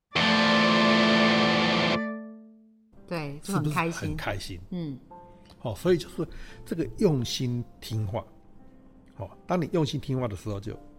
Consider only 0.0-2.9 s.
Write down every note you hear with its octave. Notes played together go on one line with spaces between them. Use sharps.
E2 F3 A3 D5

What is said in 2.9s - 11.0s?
对，是不是很开心？嗯，好，所以就是这个用心听话。好，当你用心听话的时候，就